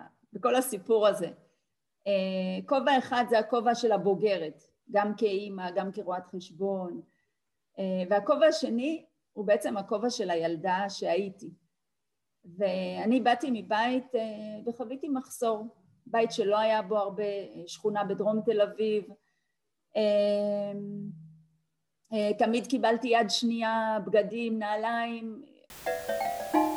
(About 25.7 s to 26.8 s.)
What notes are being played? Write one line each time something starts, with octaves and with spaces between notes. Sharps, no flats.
B4 D5 E5 F#5
C#5 E5
F5 G5
D5
D#4 F4 D#5 F5 G#5 C6